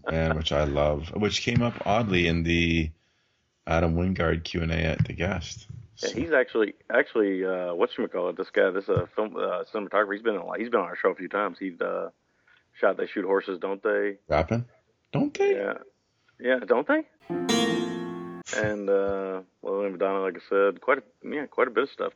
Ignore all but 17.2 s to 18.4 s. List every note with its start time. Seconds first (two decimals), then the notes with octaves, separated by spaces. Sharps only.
17.30 F3 C4
17.49 A2 A#3
17.70 F3